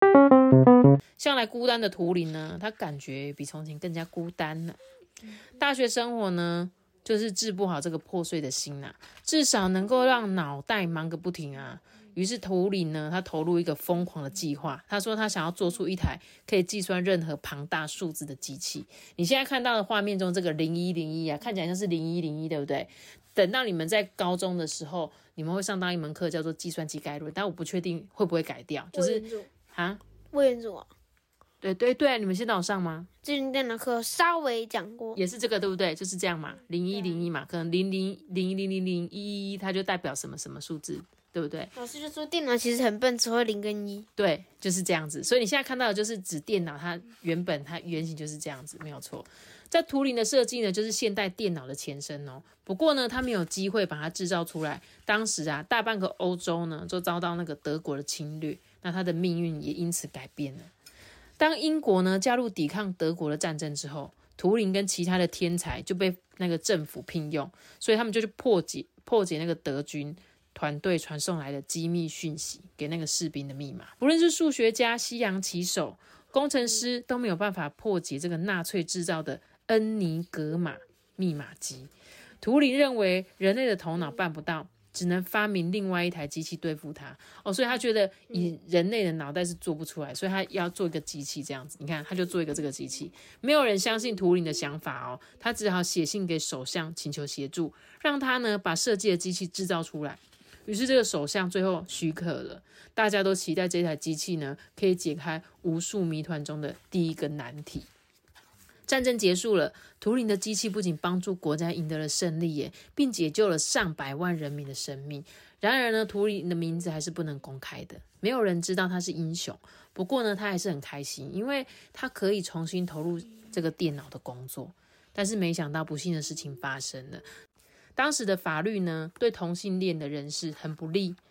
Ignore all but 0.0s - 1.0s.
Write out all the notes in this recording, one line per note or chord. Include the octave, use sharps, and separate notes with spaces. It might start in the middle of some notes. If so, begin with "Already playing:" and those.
G4
C#4
C4
C3
B3
C#3